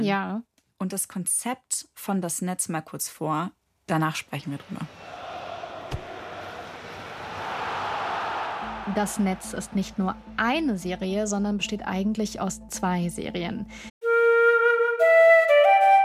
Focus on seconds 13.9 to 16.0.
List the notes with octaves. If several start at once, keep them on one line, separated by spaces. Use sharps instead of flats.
A#4
E5
D5
G5
G5